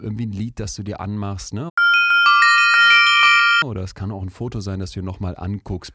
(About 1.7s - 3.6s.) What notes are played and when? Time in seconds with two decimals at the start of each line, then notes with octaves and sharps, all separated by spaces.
1.78 F6
1.94 D#7
2.10 F6
2.26 D6
2.42 A#6
2.58 D#7
2.74 F6
2.90 D7
3.07 G7
3.23 D6
3.40 D7